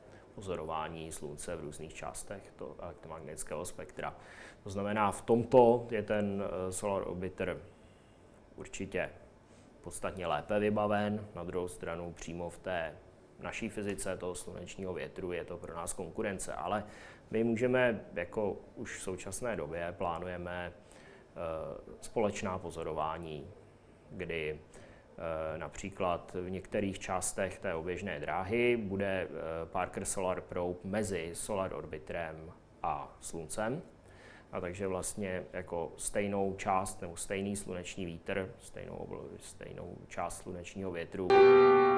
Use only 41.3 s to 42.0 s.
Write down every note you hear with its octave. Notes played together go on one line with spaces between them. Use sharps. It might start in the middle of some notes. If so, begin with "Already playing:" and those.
Already playing: B2 G4